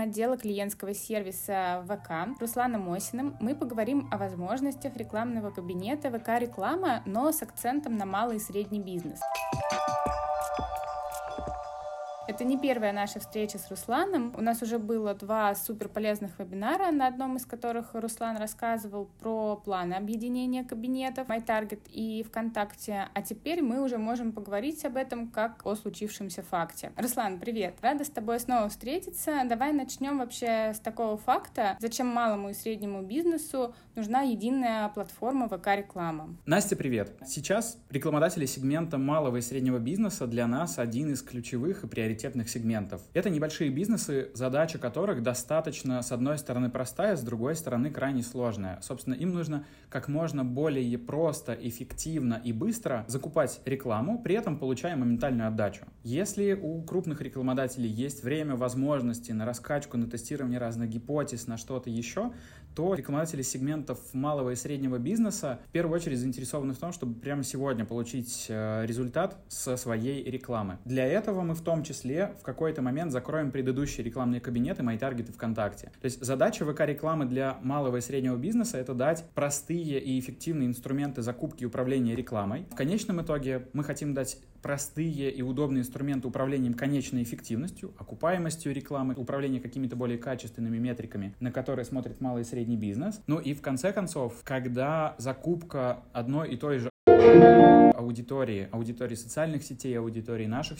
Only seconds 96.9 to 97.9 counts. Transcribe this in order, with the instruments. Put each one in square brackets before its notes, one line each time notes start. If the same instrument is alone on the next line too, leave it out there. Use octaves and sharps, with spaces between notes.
[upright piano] F4 [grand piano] A#4
[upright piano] A#3
[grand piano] F3
[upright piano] A#3
[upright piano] A#3 [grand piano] D4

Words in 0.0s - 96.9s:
отдела клиентского сервиса ВК Русланом Осиным мы поговорим о возможностях рекламного кабинета ВК-реклама, но с акцентом на малый и средний бизнес. Это не первая наша встреча с Русланом. У нас уже было два супер полезных вебинара, на одном из которых Руслан рассказывал про планы объединения кабинетов MyTarget и ВКонтакте. А теперь мы уже можем поговорить об этом как о случившемся факте. Руслан, привет! Рада с тобой снова встретиться. Давай начнем вообще с такого факта, зачем малому и среднему бизнесу нужна единая платформа ВК-реклама. Настя, привет! Сейчас рекламодатели сегмента малого и среднего бизнеса для нас один из ключевых и приоритетных приоритетных сегментов. Это небольшие бизнесы, задача которых достаточно, с одной стороны, простая, с другой стороны, крайне сложная. Собственно, им нужно как можно более просто, эффективно и быстро закупать рекламу, при этом получая моментальную отдачу. Если у крупных рекламодателей есть время, возможности на раскачку, на тестирование разных гипотез, на что-то еще, то рекламодатели сегментов малого и среднего бизнеса в первую очередь заинтересованы в том, чтобы прямо сегодня получить э, результат со своей рекламы. Для этого мы в том числе числе в какой-то момент закроем предыдущие рекламные кабинеты MyTarget и ВКонтакте. То есть задача ВК-рекламы для малого и среднего бизнеса— это дать простые и эффективные инструменты закупки и управления рекламой. В конечном итоге мы хотим дать простые и удобные инструменты управления конечной эффективностью, окупаемостью рекламы, управления какими-то более качественными метриками, на которые смотрит малый и средний бизнес. Ну и в конце концов, когда закупка одной и той же